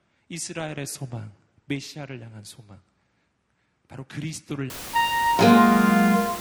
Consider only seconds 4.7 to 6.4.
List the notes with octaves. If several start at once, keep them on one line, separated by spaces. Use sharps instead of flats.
A#5
F#3 G#3 A#3 F4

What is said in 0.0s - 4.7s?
이스라엘의 소망, 메시아를 향한 소망, 바로 그리스도를